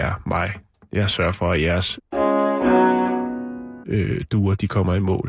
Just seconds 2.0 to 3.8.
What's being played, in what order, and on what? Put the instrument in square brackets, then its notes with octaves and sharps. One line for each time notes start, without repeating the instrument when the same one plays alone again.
[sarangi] G#3 [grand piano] C#4 F4
[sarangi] F#3 [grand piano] B3 D#4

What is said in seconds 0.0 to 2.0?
er mig. Jeg sørger for, at jeres